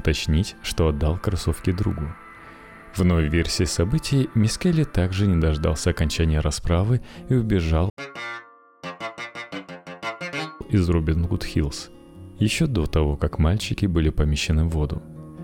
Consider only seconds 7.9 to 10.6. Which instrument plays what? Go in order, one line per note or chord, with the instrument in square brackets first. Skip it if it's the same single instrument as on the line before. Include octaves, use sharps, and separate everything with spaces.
[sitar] C#3
A#2
F2
A2
A#2
A#2
F#2
F2
F2
A2
F3
C#3
D#3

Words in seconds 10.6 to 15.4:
из Робин Гуд Хиллз, еще до того, как мальчики были помещены в воду.